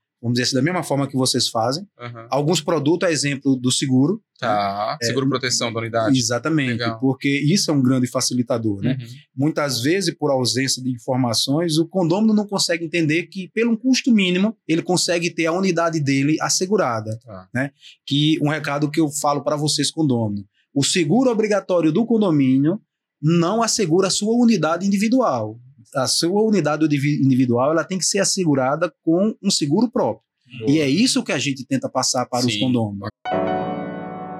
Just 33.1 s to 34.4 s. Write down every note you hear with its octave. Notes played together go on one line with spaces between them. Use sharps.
F#5
A1 G2 F#3 A3 E5
F#5
A1 G2 F#3 A3